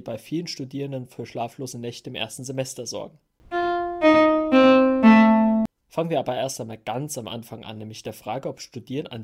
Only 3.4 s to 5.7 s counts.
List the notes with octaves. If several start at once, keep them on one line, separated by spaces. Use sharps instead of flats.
F4
D#4
C4
A3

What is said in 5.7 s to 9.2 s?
Fangen wir aber erst einmal ganz am Anfang an, nämlich der Frage, ob Studieren an